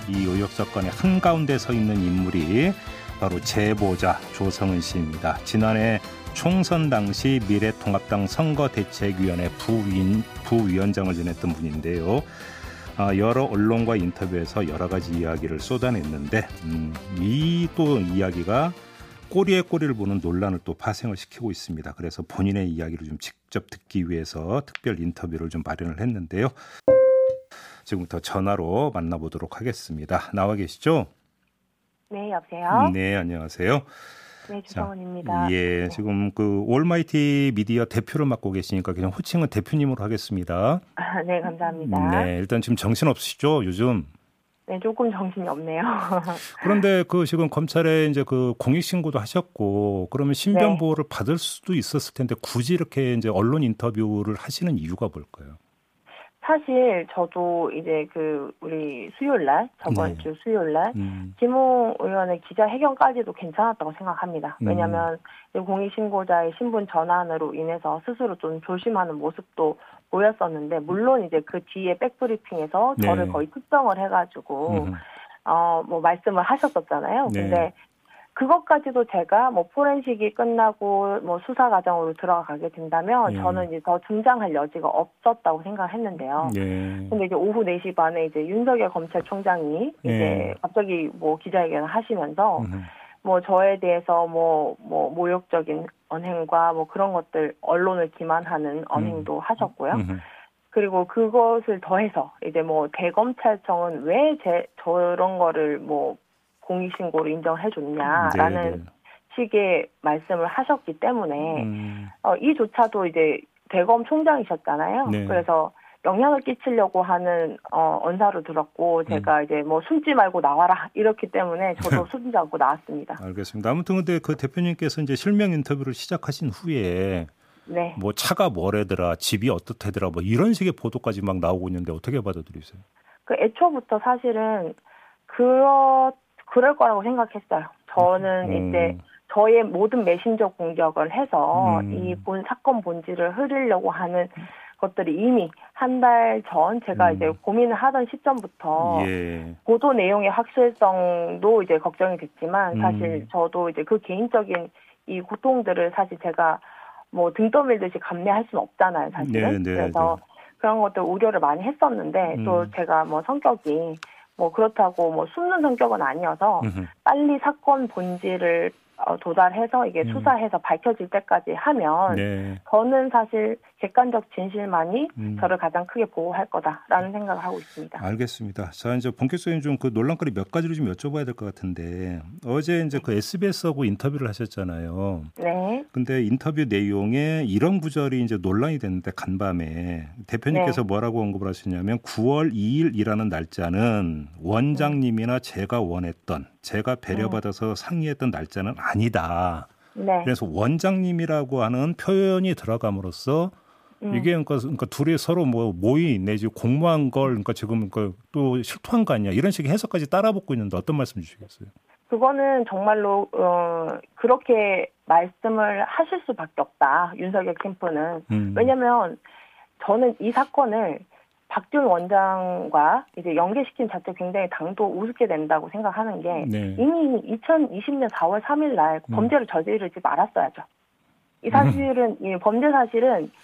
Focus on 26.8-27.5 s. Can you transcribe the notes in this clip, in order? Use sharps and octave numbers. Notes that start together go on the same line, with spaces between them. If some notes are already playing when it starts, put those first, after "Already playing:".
C5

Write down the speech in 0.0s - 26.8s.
이 의혹 사건의 한가운데 서 있는 인물이 바로 제보자 조성은 씨입니다. 지난해 총선 당시 미래통합당 선거대책위원회 부위인, 부위원장을 지냈던 분인데요. 아, 여러 언론과 인터뷰에서 여러 가지 이야기를 쏟아냈는데 음, 이 또 이야기가 꼬리에 꼬리를 보는 논란을 또 파생을 시키고 있습니다. 그래서 본인의 이야기를 좀 직접 듣기 위해서 특별 인터뷰를 좀 마련을 했는데요.